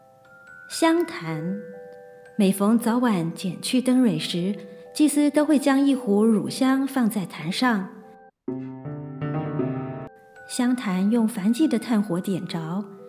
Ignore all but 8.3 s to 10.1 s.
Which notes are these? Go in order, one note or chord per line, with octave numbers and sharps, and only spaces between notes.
C3
D3
D3
D#3
D3
C3